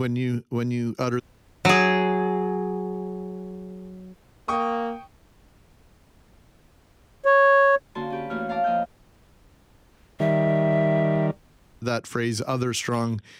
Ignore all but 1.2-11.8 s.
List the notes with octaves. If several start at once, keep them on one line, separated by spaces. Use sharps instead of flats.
F#3 G#4
A#3 G5 C#6 D#6
C#5
D3 A#3 C#4 F#4 A5 C6
C#4 G4 B4
E2 A3 A#3 F#4 C#5 F6
F5 A5 A#5 D6
F2 A#3 D#5 E5 F6 G6
D#3 G3 E5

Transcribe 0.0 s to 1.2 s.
when you when you utter